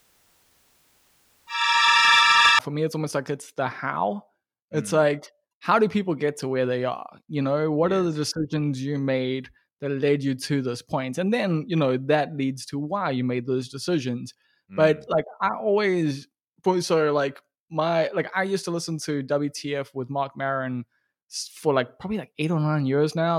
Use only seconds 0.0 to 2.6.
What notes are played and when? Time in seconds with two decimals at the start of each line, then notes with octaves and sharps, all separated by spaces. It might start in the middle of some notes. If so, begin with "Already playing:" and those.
1.46 A#5 D6 E6 G#6 A6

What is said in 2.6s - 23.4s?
For me, it's almost like it's the how. It's Mm. like how do people get to where they are? You know, what are the decisions you made that led you to this point? point, and then you know that leads to why you made those decisions. But Mm. like I always, for so like my like I used to listen to WTF with Marc Maron for like probably like eight or nine years now.